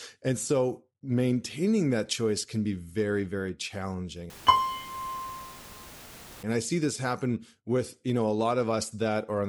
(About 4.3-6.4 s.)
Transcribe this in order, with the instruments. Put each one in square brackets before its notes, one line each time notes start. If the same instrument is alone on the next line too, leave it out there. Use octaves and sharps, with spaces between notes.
[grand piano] C6 F#7